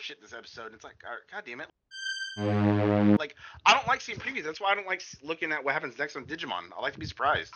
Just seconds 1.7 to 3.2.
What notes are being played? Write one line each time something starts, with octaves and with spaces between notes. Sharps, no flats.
G6
G#2